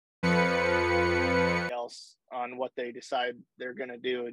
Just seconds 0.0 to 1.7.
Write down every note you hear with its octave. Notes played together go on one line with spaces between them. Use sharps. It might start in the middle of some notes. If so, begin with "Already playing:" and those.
F2 F3 B4 C#7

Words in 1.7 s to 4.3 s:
else on what they decide they're going to do.